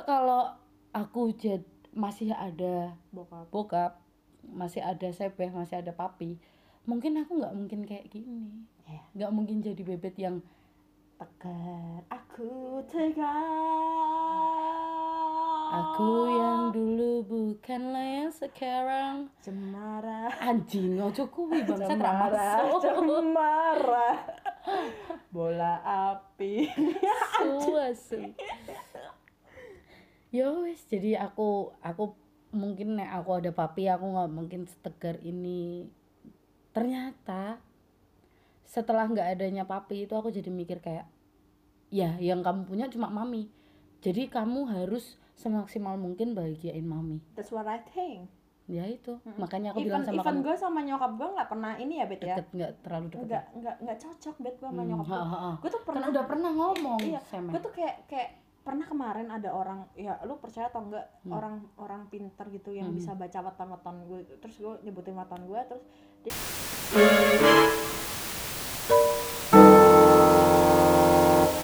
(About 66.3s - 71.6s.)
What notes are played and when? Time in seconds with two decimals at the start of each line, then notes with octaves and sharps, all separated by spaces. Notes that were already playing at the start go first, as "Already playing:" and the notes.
66.92 G#3 A3 G#4 C#5 D5 F5
67.39 D3 E4 A#4 D5 G#5 C6
68.90 A#4 D5 B5
69.53 F2 D#3 G3 D#4 A4 B4 D#5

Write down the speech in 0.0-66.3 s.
kalau aku jad masih ada bokap. bokap masih ada sebeh masih ada papi mungkin aku nggak mungkin kayak gini. Ya. Nggak mungkin jadi bebet yang tegar. Aku tegar aku yang dulu bukanlah yang sekarang. Cemara. Anjing ojo kuwi bangsa cemara cemara. Bola api. Suasu ya wes jadi aku aku mungkin nek aku ada papi aku nggak mungkin setegar ini. Ternyata setelah nggak adanya papi itu aku jadi mikir kayak ya yang kamu punya cuma mami. Jadi kamu harus semaksimal mungkin bahagiain mami. That's what I think. Ya itu. Makanya aku even bilang sama even gue sama nyokap gue nggak pernah ini ya bet ya. Deket nggak terlalu deket nggak nggak nggak cocok bet gue sama nyokap ha, gue. gue tuh kan pernah udah pernah ngomong iya Semen. gue tuh kayak kayak pernah kemarin ada orang ya lu percaya atau enggak Hmm. orang orang pinter gitu yang bisa baca weton-weton gue. Terus gue nyebutin weton gue terus dia